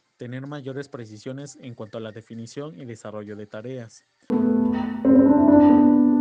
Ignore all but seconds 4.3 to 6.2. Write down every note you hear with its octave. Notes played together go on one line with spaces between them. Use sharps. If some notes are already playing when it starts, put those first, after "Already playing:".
Already playing: A3 B3
C4
C4
D4
E4
D4
B3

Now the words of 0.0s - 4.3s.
Tener mayores precisiones en cuanto a la definición y desarrollo de tareas.